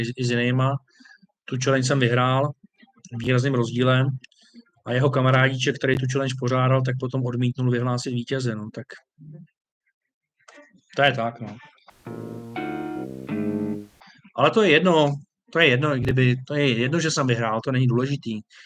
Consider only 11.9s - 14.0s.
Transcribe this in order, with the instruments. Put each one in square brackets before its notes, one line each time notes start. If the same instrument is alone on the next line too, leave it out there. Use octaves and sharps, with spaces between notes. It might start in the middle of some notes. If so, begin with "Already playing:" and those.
[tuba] A1 [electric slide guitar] A#2
[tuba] D2 [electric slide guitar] D#4 F4 F#5
[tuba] C2
[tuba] G#2 [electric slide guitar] D3 D#3 A3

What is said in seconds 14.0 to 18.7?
Ale to je jedno, to je jedno, kdyby, to je jedno, že jsem vyhrál, to není důležitý.